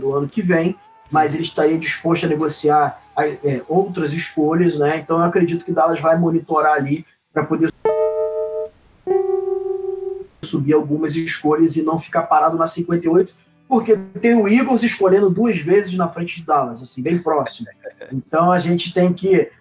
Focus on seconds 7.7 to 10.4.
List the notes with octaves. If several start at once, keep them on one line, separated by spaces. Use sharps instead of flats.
A4 D#5
F#4 G4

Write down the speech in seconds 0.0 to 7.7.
do ano que vem, mas ele estaria disposto a negociar é, outras escolhas, né? Então eu acredito que Dallas vai monitorar ali para poder